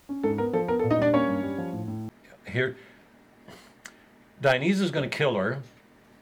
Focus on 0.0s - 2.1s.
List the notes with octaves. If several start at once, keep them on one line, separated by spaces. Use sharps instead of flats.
C#4
G#2 A4
B3 A#4
F3 A4
B3 A#4
A4
A#2
D#4 D#5
G3 D4 D5
A#3 C#4 C#5
G2
G3
F3
A2
A2